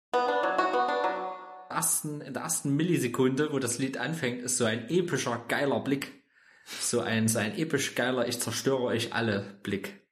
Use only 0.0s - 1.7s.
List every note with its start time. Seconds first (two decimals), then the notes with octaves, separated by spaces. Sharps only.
0.14 B3
0.28 D4
0.43 F#3
0.58 F#4
0.73 B3
0.88 D4
1.04 F#3